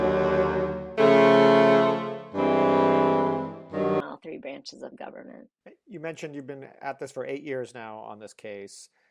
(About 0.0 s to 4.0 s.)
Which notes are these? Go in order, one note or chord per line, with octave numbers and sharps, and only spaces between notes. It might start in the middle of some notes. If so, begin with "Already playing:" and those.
Already playing: D#2 D3 F#3
C#3 F3 A3
G2 E3 G#3 C4
G2 D#3 F#3